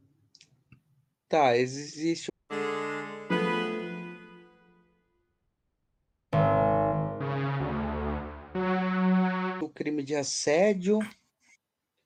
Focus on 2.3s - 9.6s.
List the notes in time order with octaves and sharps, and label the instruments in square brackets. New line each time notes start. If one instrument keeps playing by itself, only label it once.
[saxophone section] D3 G#3
[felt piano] F3 A3 [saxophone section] B3 G#4 B4
[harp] G#1
[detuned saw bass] C#3
D2
F#3